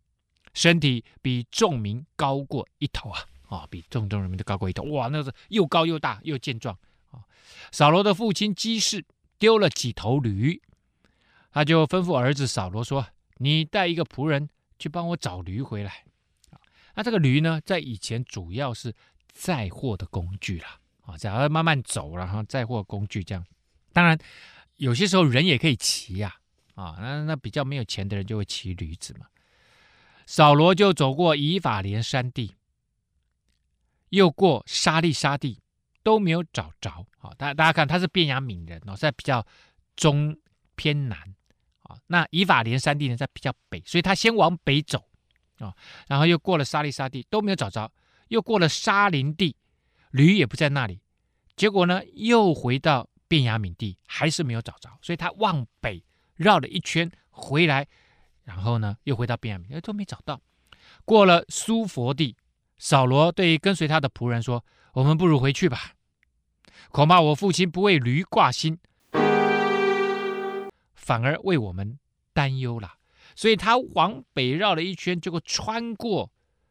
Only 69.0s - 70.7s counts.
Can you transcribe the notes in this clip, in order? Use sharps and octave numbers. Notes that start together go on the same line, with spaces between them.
D#3 G#3 B3 G4